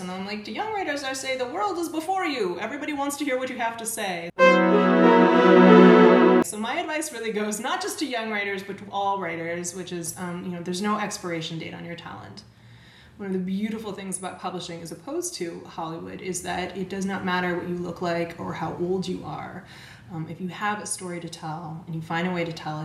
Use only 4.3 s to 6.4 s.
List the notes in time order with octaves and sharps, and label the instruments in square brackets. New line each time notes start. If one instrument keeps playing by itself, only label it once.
[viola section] F#3 B3 E4 C5
G#4
A#4
B4
A4